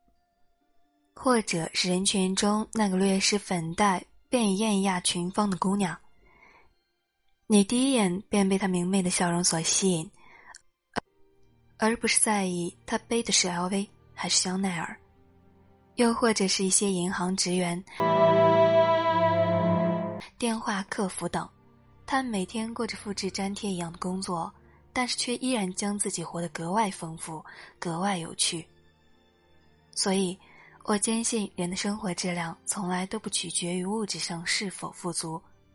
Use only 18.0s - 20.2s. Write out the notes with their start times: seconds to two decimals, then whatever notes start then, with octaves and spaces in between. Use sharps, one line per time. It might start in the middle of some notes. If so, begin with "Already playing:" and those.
Already playing: A2 E3 G3 E4
19.08 G#2 F3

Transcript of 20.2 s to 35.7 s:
电话客服等，他们每天过着复制粘贴一样的工作，但是却依然将自己活得格外丰富、格外有趣。所以，我坚信人的生活质量从来都不取决于物质上是否富足，